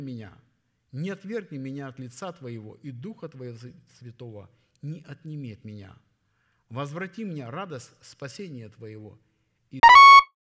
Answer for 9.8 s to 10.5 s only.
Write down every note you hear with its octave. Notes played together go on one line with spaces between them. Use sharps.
A#5
B5
C#6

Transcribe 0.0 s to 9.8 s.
меня– не отвергни меня от лица Твоего, и Духа Твоего Святого не отними от меня. Возврати мне радость спасения Твоего, и